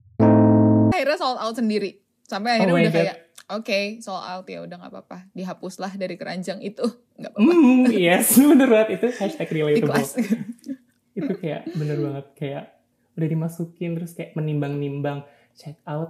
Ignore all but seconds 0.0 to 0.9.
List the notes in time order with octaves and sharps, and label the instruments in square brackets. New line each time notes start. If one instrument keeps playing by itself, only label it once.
[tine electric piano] A2 A3 C4 D#4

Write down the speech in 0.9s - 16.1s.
akhirnya sold out sendiri. Sampai Oh akhirnya my udah God. kayak, oke, sold out ya udah nggak apa-apa. Dihapuslah dari keranjang itu. Nggak apa-apa. hmm yes bener banget itu hashtag relatable itu kayak bener banget kayak udah dimasukin terus kayak menimbang-nimbang check out